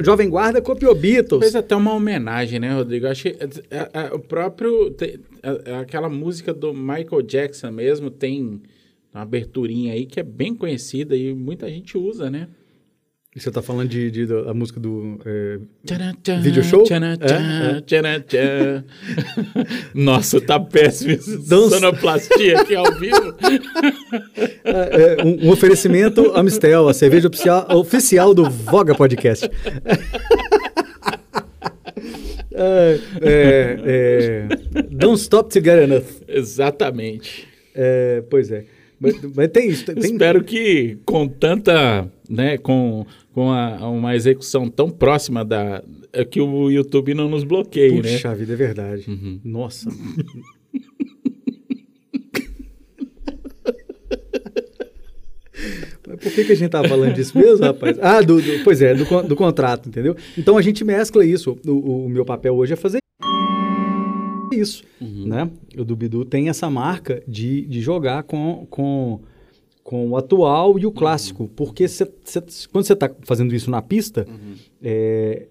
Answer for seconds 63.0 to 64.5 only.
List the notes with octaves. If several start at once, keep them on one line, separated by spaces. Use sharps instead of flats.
F#2 G3 A3 C#6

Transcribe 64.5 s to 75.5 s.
isso, né? O do Bidu tem essa marca de, de jogar com, com, com o atual e o clássico. Porque cê- cê- quando você está fazendo isso na pista, é,